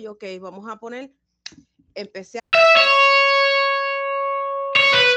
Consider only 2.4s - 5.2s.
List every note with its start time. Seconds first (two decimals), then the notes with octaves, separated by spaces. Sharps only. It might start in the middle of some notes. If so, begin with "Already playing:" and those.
2.55 E5
2.77 C#5
4.77 C#5
4.93 B4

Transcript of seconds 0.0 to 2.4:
y ok, vamos a poner, empecé